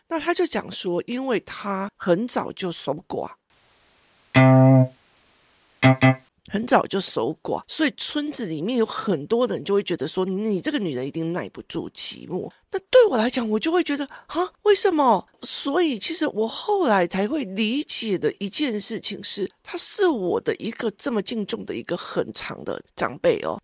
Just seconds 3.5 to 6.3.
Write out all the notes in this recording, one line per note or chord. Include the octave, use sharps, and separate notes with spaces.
C3
C3
C3